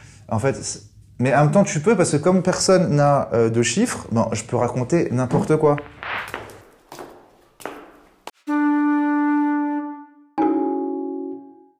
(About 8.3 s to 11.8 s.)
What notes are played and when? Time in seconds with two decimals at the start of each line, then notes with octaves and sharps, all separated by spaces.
8.47 D4
10.38 C#4 D#4 E4 F#4 G#4 G#5